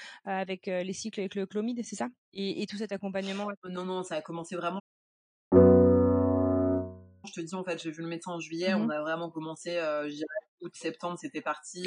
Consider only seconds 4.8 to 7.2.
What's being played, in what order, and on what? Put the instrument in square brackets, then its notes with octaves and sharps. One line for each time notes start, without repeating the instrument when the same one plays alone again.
[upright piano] F#2 B3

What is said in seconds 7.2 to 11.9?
Je te dis en fait, j'ai vu le médecin en juillet. Mmh on a vraiment commencé, je dirais août septembre, c'était parti.